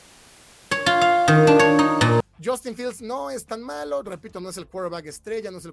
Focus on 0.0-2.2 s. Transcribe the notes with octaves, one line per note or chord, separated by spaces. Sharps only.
C#5
F4
F5
D#3
D4
C#5
D#4
A#2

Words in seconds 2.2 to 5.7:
Justin Fields no es tan malo, repito, no es el quarterback estrella, no es el